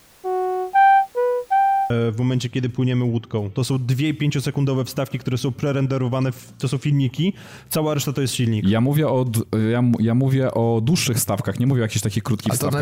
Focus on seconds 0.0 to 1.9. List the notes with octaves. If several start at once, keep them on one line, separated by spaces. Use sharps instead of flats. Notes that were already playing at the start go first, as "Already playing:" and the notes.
F#4
G5
B4
G5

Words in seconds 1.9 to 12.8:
w momencie, kiedy płyniemy łódką. To są dwie pięciosekundowe wstawki, które są prerenderowane, w, to są filmiki, cała reszta to jest silnik. Ja mówię o, ja, ja mówię o dłuższych stawkach, nie mówię o jakichś takich krótkich A to stawkach.